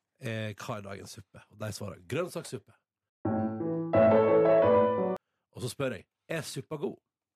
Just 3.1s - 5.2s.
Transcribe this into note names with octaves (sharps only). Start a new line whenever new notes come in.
A2
E3
A2 C#5 E5
A4 C#5
E3 A4 C#5
C#5 E5
A2 B4 D5
F#3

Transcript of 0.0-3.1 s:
eh, hva er dagens suppe, og de svarer grønnsakssuppe.